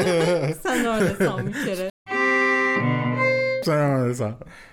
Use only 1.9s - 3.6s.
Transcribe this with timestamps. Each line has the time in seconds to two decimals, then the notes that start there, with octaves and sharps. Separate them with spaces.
2.09 C4 G4
2.80 B2 D3
3.15 C5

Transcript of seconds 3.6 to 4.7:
Sen öyle san.